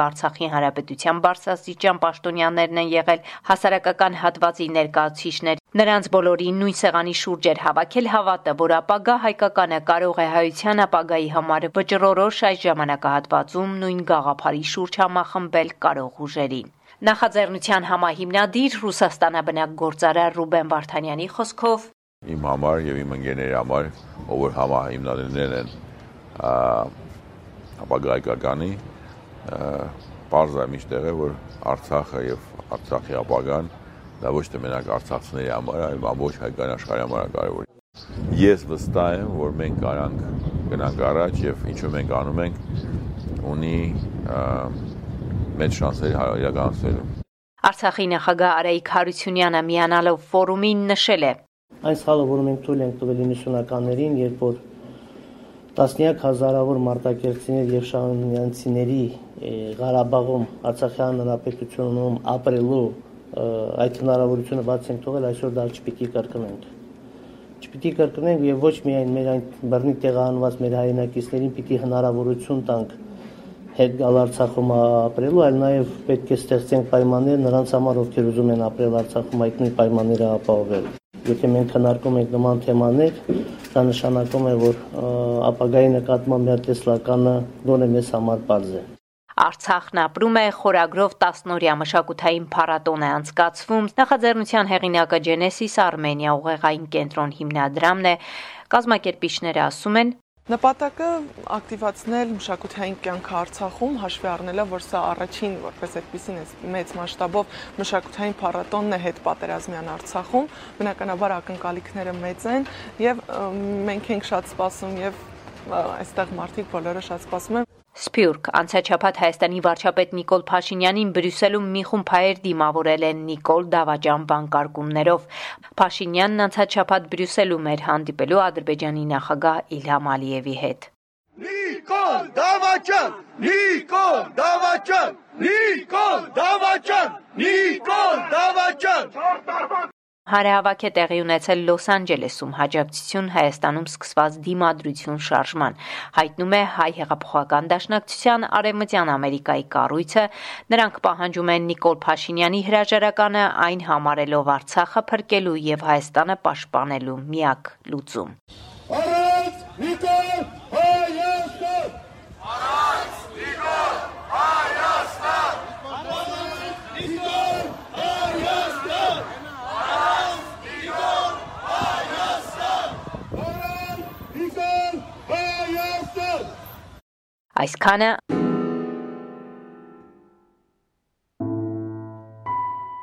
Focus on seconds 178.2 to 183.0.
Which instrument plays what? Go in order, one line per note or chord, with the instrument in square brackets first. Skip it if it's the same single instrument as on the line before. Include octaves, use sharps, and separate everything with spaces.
[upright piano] D3 E3 F3 G3 G#3 B3
[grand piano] A2
B5